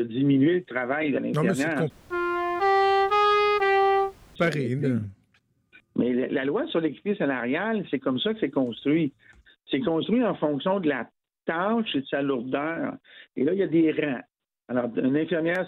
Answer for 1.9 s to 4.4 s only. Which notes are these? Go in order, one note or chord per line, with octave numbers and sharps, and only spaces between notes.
F4
G4
G#4
G4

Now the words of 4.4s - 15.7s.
c'est là. Mais la, la loi sur l'équité salariale, c'est comme ça que c'est construit. C'est construit en fonction de la tâche et de sa lourdeur. Et là, il y a des rangs. Alors, une infirmière,